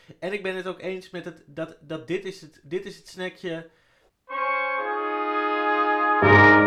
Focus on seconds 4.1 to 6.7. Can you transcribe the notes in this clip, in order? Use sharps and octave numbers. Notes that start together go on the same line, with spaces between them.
C#4 C5 C#6
D#4 F4 G#4
G#2 D4 G#4 A#4 D5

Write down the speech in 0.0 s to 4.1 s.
En ik ben het ook eens met het, dat, dat dit, is het, dit is het snackje,